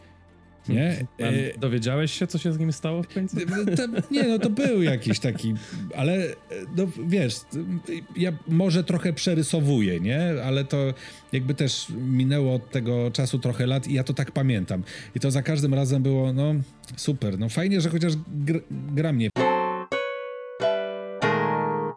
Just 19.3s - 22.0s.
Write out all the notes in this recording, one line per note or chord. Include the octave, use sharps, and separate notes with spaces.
F#3 C4 E4 F#4 A4 C5
B4 C#5
G3 B4 E5
A#2 D#3 G#3 A3 G#4 A#4